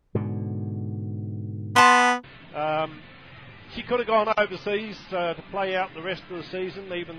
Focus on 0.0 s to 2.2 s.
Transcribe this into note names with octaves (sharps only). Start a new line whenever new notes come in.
G#2 B2 D3
B3 A5 C6